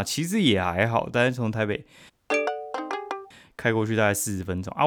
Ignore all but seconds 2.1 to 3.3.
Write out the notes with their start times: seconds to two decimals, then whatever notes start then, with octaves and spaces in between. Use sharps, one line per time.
2.30 D4 G4 A4 D5 D7
2.47 F#5
2.74 C4 D#4
2.91 G4 G#4
3.11 G4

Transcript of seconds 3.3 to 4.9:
开过去大概四十分钟啊。